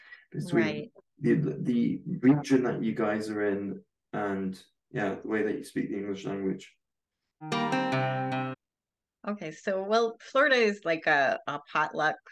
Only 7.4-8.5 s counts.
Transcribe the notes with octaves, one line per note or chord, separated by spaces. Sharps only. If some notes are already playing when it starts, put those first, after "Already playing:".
Already playing: D#3
G3 A#3
C4
C3
C3